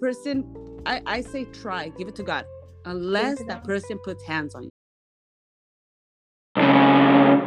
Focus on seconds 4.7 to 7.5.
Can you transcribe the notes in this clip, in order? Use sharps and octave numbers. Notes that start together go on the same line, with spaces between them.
B1 C#3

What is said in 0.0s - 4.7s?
person I, I say try give it to god unless that person puts hands on